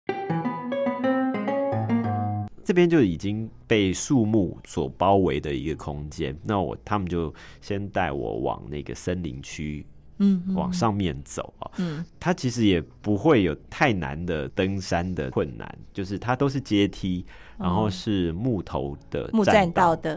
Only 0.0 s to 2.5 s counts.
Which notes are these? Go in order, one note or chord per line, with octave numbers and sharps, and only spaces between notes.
G4
E3
B3
C#5
B3
C4
G#3
C#4
A2
A#3
G#2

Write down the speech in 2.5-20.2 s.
这边就已经被树木所包围的一个空间。那我他们就先带我往那个森林区嗯，嗯往上面走啊。嗯。它其实也不会有太难的登山的困难，就是它都是阶梯，然后是木头的哦木栈道的。